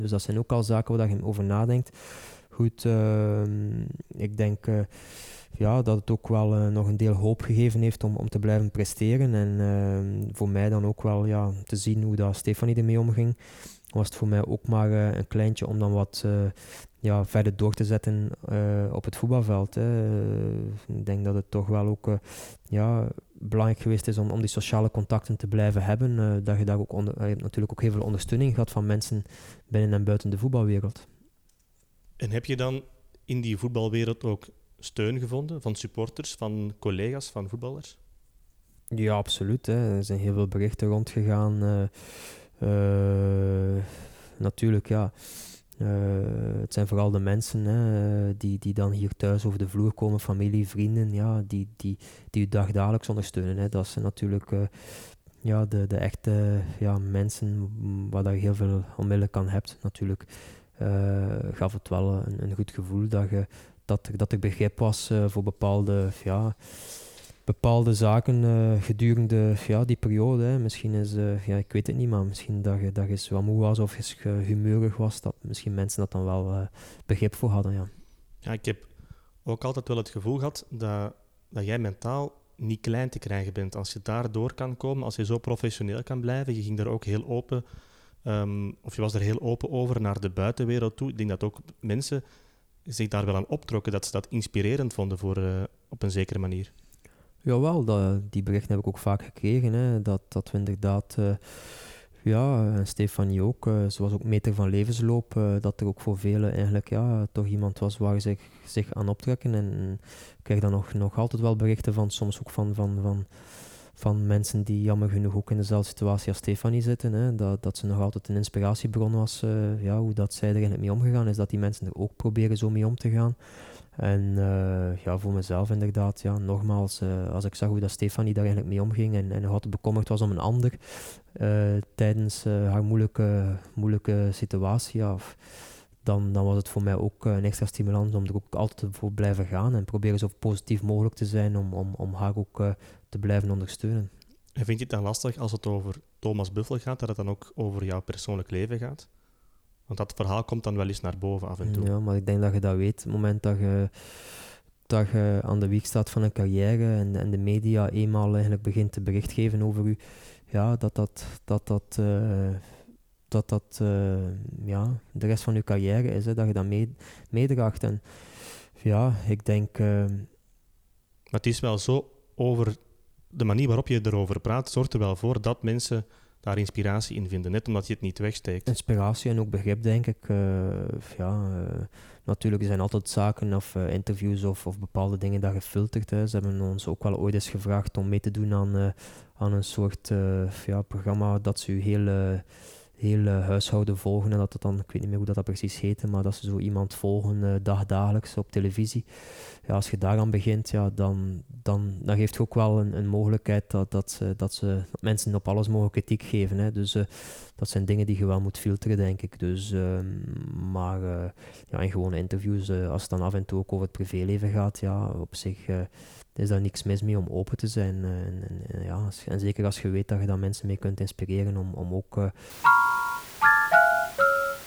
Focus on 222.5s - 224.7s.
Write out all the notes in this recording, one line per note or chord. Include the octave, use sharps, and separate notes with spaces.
A#5 B5 C#6 F6
A5 D6 F6 G#6 A6
E5 F5 G#5 F6 F#6
C#5 E6 F6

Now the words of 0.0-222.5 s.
Dus dat zijn ook al zaken waar je over nadenkt. Goed, ehm, ik denk ja, dat het ook wel nog een deel hoop gegeven heeft om, om te blijven presteren. En uh, voor mij dan ook wel ja, te zien hoe Stefanie ermee omging, was het voor mij ook maar uh, een kleintje om dan wat ja, verder door te zetten op het voetbalveld. Hè. ik denk dat het toch wel ook ja, belangrijk geweest is om, om die sociale contacten te blijven hebben. dat je daar ook onder, je hebt natuurlijk ook heel veel ondersteuning gehad van mensen binnen en buiten de voetbalwereld. En heb je dan in die voetbalwereld ook steun gevonden van supporters, van collega's, van voetballers? Ja, absoluut. Hè. Er zijn heel veel berichten rondgegaan. Uh, natuurlijk, ja. Uh, het zijn vooral de mensen hè, die, die dan hier thuis over de vloer komen, familie, vrienden, ja, die, die, die u dagdagelijks ondersteunen. Hè. Dat zijn natuurlijk ja, de, de echte ja, mensen waar je heel veel onmiddellijk aan hebt. Natuurlijk gaf het wel een, een goed gevoel dat je dat, dat er begrip was voor bepaalde, ja, bepaalde zaken uh, gedurende ja, die periode. Hè. Misschien is, uh, ja, ik weet het niet, maar misschien dat je, dat je wat moe was of je humeurig was, dat misschien mensen dat dan wel begrip voor hadden. Ja. ja, ik heb ook altijd wel het gevoel gehad dat, dat jij mentaal niet klein te krijgen bent. Als je daar door kan komen, als je zo professioneel kan blijven, je ging daar ook heel open, um, of je was er heel open over naar de buitenwereld toe. Ik denk dat ook mensen zich daar wel aan optrokken, dat ze dat inspirerend vonden voor, op een zekere manier. Jawel, dat, die berichten heb ik ook vaak gekregen. Hè, dat, dat we inderdaad, uh, ja, en Stefanie ook, uh, ze was ook meter van levensloop, dat er ook voor velen eigenlijk ja, toch iemand was waar ze zich, zich aan optrekken. En ik krijg dan nog, nog altijd wel berichten van, soms ook van, van, van van mensen die jammer genoeg ook in dezelfde situatie als Stefanie zitten. Hè, dat, dat ze nog altijd een inspiratiebron was, uh, ja, hoe dat zij er eigenlijk mee omgegaan is, dat die mensen er ook proberen zo mee om te gaan. En uh, ja, voor mezelf inderdaad, ja, nogmaals, uh, als ik zag hoe dat Stefanie daar eigenlijk mee omging en, en altijd bekommerd was om een ander tijdens haar moeilijke, moeilijke situatie, ja, dan, dan was het voor mij ook een extra stimulans om er ook altijd voor blijven gaan en proberen zo positief mogelijk te zijn om, om, om haar ook te blijven ondersteunen. En vind je het dan lastig als het over Thomas Buffel gaat, dat het dan ook over jouw persoonlijk leven gaat? Want dat verhaal komt dan wel eens naar boven af en toe. Ja, maar ik denk dat je dat weet. Het moment dat je, dat je aan de wieg staat van een carrière en, en de media eenmaal eigenlijk begint te bericht geven over u, ja, dat dat, dat, dat, uh, dat, dat uh, ja, de rest van je carrière is, hè, dat je dat mee, meedraagt. En ja, ik denk... Uh, maar het is wel zo over de manier waarop je erover praat, zorgt er wel voor dat mensen daar inspiratie in vinden, net omdat je het niet wegsteekt. Inspiratie en ook begrip, denk ik. Uh, ja, uh, natuurlijk zijn altijd zaken of uh, interviews of, of, bepaalde dingen dat gefilterd. Hè. Ze hebben ons ook wel ooit eens gevraagd om mee te doen aan, aan een soort ja, programma dat ze u heel heel huishouden volgen en dat het dan, ik weet niet meer hoe dat, dat precies heette, maar dat ze zo iemand volgen uh, dagdagelijks op televisie. Ja, als je daaraan begint, ja, dan, dan, dan geeft je ook wel een, een mogelijkheid dat, dat, ze, dat, ze, mensen op alles mogen kritiek geven. Hè. Dus uh, dat zijn dingen die je wel moet filteren, denk ik. Dus, uh, maar uh, ja, in gewone interviews, als het dan af en toe ook over het privéleven gaat, ja, op zich is daar niks mis mee om open te zijn. Eh, en, en, ja, en zeker als je weet dat je dan mensen mee kunt inspireren om, om ook uh,